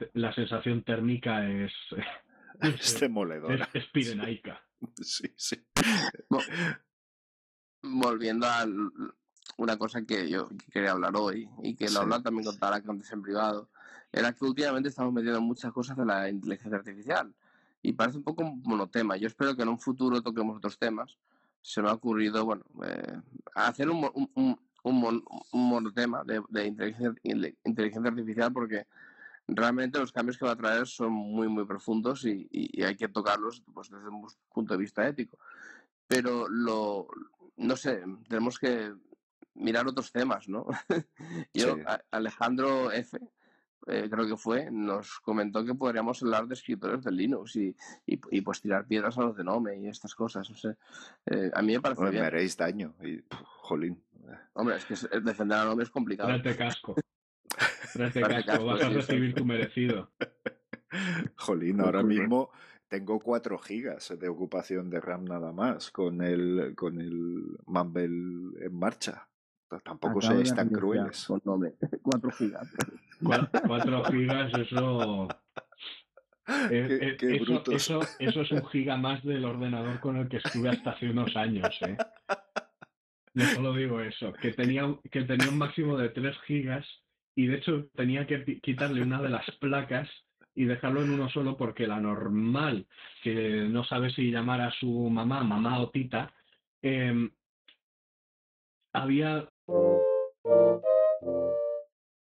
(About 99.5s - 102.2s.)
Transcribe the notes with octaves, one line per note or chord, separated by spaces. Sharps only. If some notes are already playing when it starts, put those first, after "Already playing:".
G2 F3 A4 C5
A2 F3 A#4 D5
C5 D#5
F2 C3 F3 A#4 D5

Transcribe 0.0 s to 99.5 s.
la, sensación térmica es. Es demoledora. Es, pirenaica. Sí, sí. Volviendo al, una cosa que yo quería hablar hoy y que lo hablaba también con Tarak antes en privado, era que últimamente estamos metiendo muchas cosas de la inteligencia artificial y parece un poco un monotema. Yo espero que en un futuro toquemos otros temas. Se me ha ocurrido, bueno, eh, hacer un, un, un, monotema de, de inteligencia, inteligencia artificial porque realmente los cambios que va a traer son muy, muy profundos y, y, hay que tocarlos pues, desde un punto de vista ético. Pero lo, no sé, tenemos que mirar otros temas, ¿no? Yo, Alejandro F., eh, creo que fue, nos comentó que podríamos hablar de escritores de Linux y, y, pues tirar piedras a los de Nome y estas cosas. No sé. Eh, a mí me parece bien. Me haréis daño. Y, jolín. Hombre, es que defender a Nome es complicado. Trate casco. Trate casco, vas a recibir tu merecido. Jolín, ahora mismo tengo 4 gigas de ocupación de RAM nada más con el, con el Mumble en marcha. Tampoco seáis tan crueles. Con 4 gigas. 4 gigas, eso. Eh, eh, eso, eso, es un giga más del ordenador con el que estuve hasta hace unos años. ¿eh? Yo solo digo eso, que tenía, que tenía un máximo de 3 gigas y de hecho tenía que quitarle una de las placas y dejarlo en uno solo porque la normal, que no sabe si llamar a su mamá, mamá o tita, eh, había